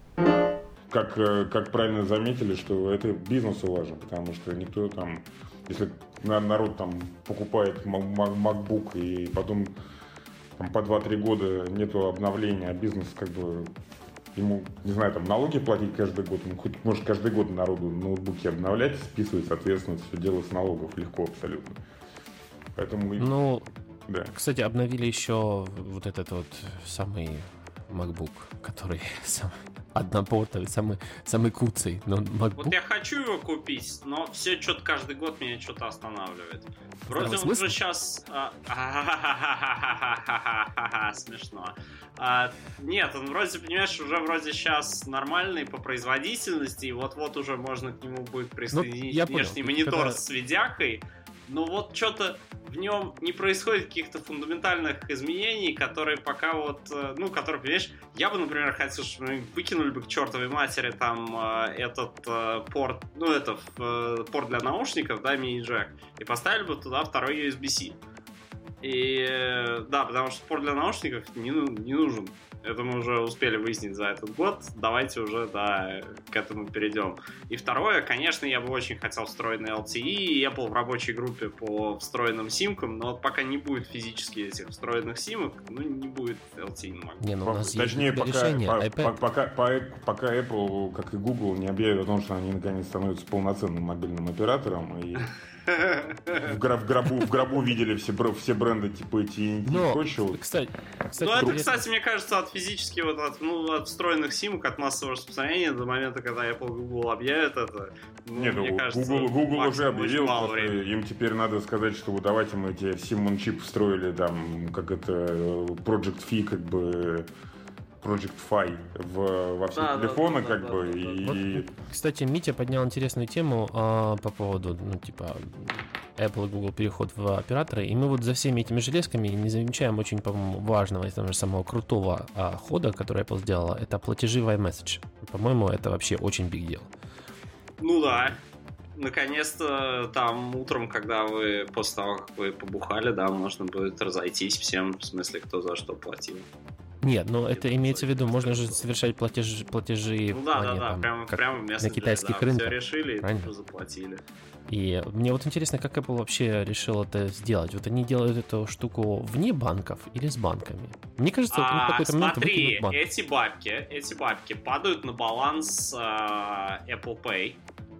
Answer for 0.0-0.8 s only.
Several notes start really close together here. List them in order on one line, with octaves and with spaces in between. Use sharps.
F3 G#3 D4